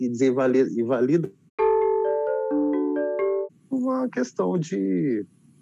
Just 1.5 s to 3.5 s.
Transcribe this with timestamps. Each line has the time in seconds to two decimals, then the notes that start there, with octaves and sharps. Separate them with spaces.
1.59 G4 A4 A5
1.82 G4
2.05 D5
2.27 C5
2.51 D4
2.73 F#4
2.96 D5
3.19 G4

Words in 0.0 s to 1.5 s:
invalida